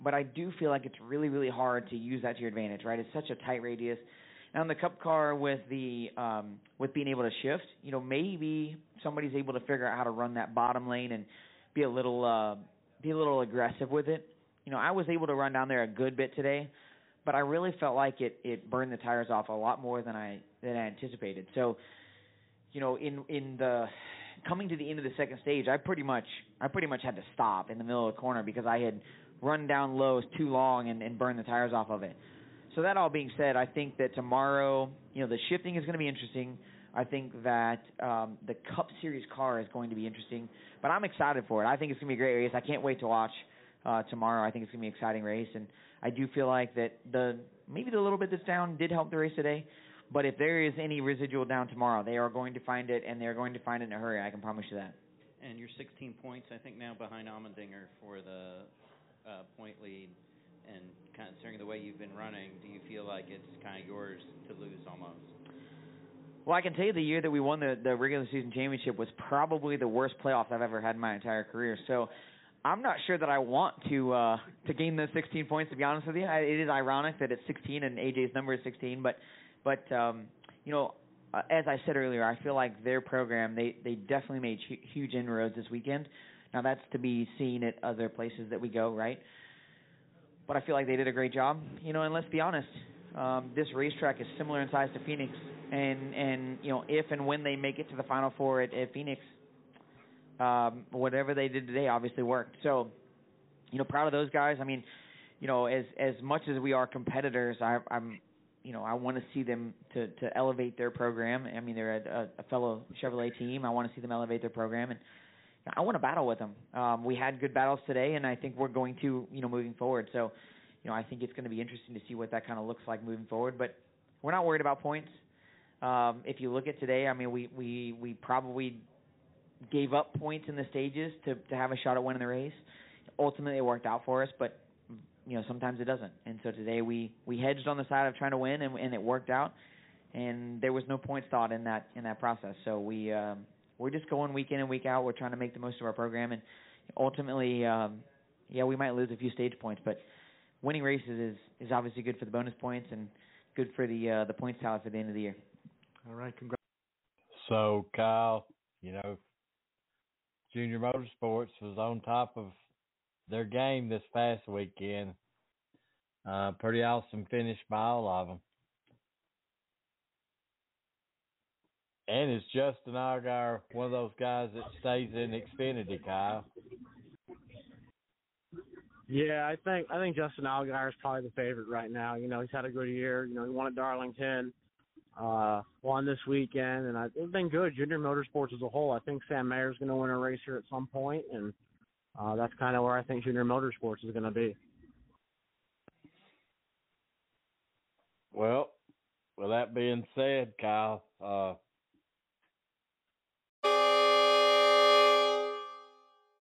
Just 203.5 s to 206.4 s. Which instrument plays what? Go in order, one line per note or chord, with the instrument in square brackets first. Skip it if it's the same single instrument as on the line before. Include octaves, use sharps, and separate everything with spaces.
[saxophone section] C4 G#4 D5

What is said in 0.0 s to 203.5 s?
But I do feel like it's really really hard to use that to your advantage, right? It's such a tight radius, And on the Cup car with the um, with being able to shift, you know, maybe somebody's able to figure out how to run that bottom lane and be a little uh, be a little aggressive with it. You know, I was able to run down there a good bit today, but I really felt like it it burned the tires off a lot more than I than I anticipated. So, you know, in in the coming to the end of the second stage, I pretty much I pretty much had to stop in the middle of the corner because I had run down lows too long and, and burned the tires off of it. So that all being said, I think that tomorrow, you know, the shifting is going to be interesting. I think that um, the Cup Series car is going to be interesting, but I'm excited for it. I think it's going to be a great race. I can't wait to watch uh, tomorrow. I think it's going to be an exciting race, and I do feel like that the maybe the little bit that's down did help the race today. But if there is any residual down tomorrow, they are going to find it, and they are going to find it in a hurry. I can promise you that. And you're 16 points, I think, now behind Allmendinger for the uh, point lead. And considering the way you've been running, do you feel like it's kind of yours to lose almost? Well, I can tell you the year that we won the, the regular season championship was probably the worst playoffs I've ever had in my entire career. So I'm not sure that I want to uh, to gain those 16 points. To be honest with you, I, it is ironic that it's 16 and AJ's number is 16. But but um, you know, uh, as I said earlier, I feel like their program they they definitely made huge inroads this weekend. Now that's to be seen at other places that we go, right? But I feel like they did a great job. You know, and let's be honest, um, this racetrack is similar in size to Phoenix, and and you know if and when they make it to the Final Four at, at Phoenix, um, whatever they did today obviously worked. So, you know, proud of those guys. I mean, you know, as as much as we are competitors, I, I'm you know, I want to see them to to elevate their program. I mean, they're a, a fellow Chevrolet team. I want to see them elevate their program, and I want to battle with them. Um, we had good battles today, and I think we're going to, you know, moving forward. So, you know, I think it's going to be interesting to see what that kind of looks like moving forward. But we're not worried about points. Um, if you look at today, I mean, we we we probably gave up points in the stages to to have a shot at winning the race. Ultimately, it worked out for us, but you know sometimes it doesn't. And so today we we hedged on the side of trying to win, and, and it worked out. And there was no points thought in that in that process. So we um, we're just going week in and week out. We're trying to make the most of our program, and ultimately, um, yeah, we might lose a few stage points, but winning races is is obviously good for the bonus points and good for the uh, the points tally for the end of the year. All right, congrats. So Kyle, you know, Junior Motorsports was on top of their game this past weekend. Uh, pretty awesome finish by all of them. And is Justin Allgaier one of those guys that stays in Xfinity, Kyle? Yeah, I think I think Justin Allgaier is probably the favorite right now. You know, he's had a good year. You know, he won at Darlington, uh, won this weekend, and I, it's been good. Junior Motorsports as a whole. I think Sam Mayer's going to win a race here at some point, and uh, that's kind of where I think Junior Motorsports is going to be. Well, with that being said, Kyle, uh,